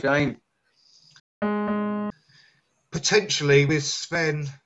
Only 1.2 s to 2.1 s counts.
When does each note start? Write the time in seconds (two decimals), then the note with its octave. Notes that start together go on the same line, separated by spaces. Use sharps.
1.42 G#3
1.68 G#3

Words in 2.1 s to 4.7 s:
Potentially with Sven